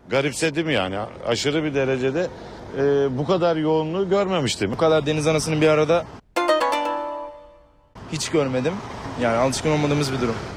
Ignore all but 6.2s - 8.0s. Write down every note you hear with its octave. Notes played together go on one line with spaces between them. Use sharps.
D4 F4 F5
D#4 D#5
B3 C#4 C#5
D4 D5
E3